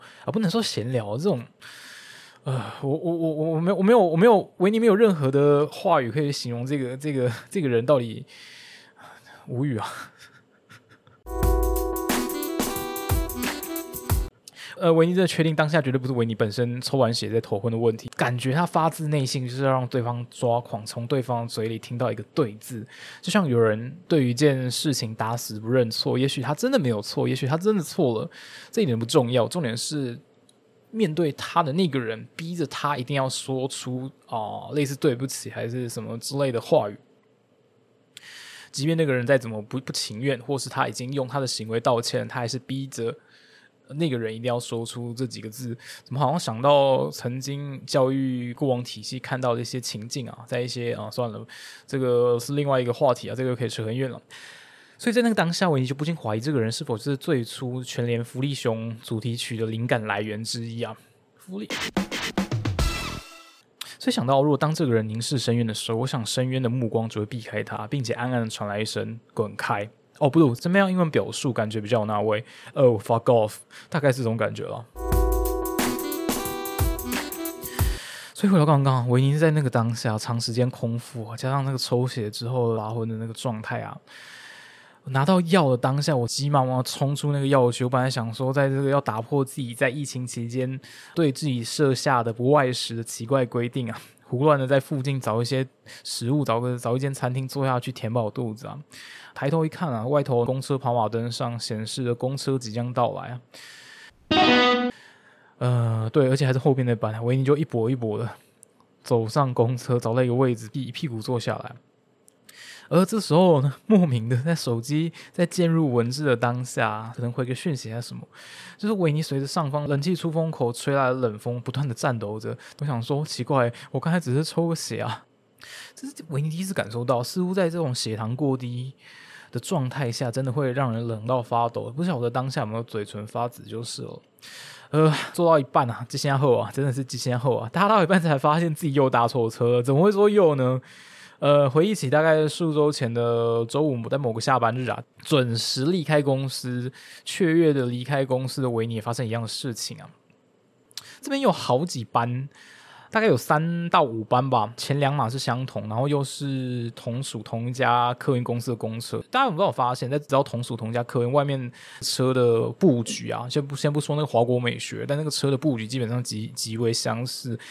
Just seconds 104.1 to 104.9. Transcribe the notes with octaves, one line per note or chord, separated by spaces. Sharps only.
D#4
F#4
D#4
B3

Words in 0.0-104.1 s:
啊，不能说闲聊，这种，呃，我我我我我没有我没有我没有维尼没有任何的话语可以形容这个这个这个人到底无语啊。呃，维尼真的确定当下绝对不是维尼本身抽完血在头昏的问题，感觉他发自内心就是要让对方抓狂，从对方嘴里听到一个“对”字，就像有人对于一件事情打死不认错，也许他真的没有错，也许他真的错了，这一点不重要，重点是面对他的那个人，逼着他一定要说出啊类似“对不起”还是什么之类的话语。即便那个人再怎么不不情愿，或是他已经用他的行为道歉，他还是逼着那个人一定要说出这几个字。怎么好像想到曾经教育过往体系看到的一些情境啊，在一些啊，算了，这个是另外一个话题啊，这个可以扯很远了。所以在那个当下，维尼就不禁怀疑这个人是否是最初全联福利熊主题曲的灵感来源之一啊？福利。所以想到，如果当这个人凝视深渊的时候，我想深渊的目光只会避开他，并且暗暗的传来一声“滚开”。哦，不对，这边用英文表述，感觉比较有那位。哦，fuck off，大概是这种感觉了。所以回到刚刚，维尼在那个当下长时间空腹，加上那个抽血之后拉昏的那个状态啊。拿到药的当下，我急忙忙冲出那个药局。我本来想说，在这个要打破自己在疫情期间对自己设下的不外食的奇怪规定啊，胡乱的在附近找一些食物，找个找一间餐厅坐下去填饱肚子啊。抬头一看啊，外头公车跑马灯上显示的公车即将到来啊。